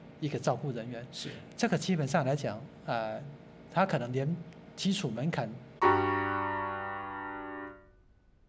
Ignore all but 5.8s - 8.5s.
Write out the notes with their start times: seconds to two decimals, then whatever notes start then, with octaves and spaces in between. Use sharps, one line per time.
5.82 G2 G3 F#4 A#5 C#6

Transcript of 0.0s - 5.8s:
一个照顾人员。是，这个基本上来讲，呃，他可能连基础门槛